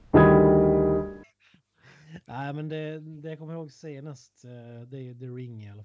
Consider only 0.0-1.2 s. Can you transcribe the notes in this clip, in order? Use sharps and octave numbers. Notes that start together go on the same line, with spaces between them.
D2 D#3 G3 B5 D#6 G#6